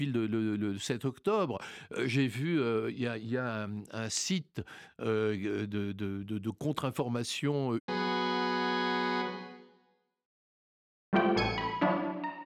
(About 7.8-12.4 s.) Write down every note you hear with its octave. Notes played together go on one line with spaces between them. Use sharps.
F#3 B3 G#4
G3 A3 C4 F4 G4 G5
A1 A4 G#6 C#7 D#7
B5
F#3 D4 E4
A#5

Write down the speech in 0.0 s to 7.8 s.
le, le- le 7 octobre, euh, j'ai vu euh, il y a, y a un, site euh, de, de- de- contre-information